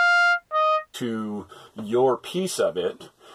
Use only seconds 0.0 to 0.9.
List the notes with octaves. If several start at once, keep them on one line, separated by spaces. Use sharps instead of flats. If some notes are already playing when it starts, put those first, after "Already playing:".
Already playing: F5
D#5